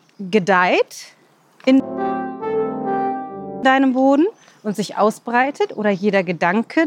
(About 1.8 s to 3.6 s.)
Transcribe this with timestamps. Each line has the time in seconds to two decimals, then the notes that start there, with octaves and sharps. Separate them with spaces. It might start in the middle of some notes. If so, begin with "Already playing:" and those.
Already playing: A2 F#3 A3 C4
1.97 G4
2.40 G2 D#3 A3 C4 A4
2.84 G4
3.28 F#2 D3 G3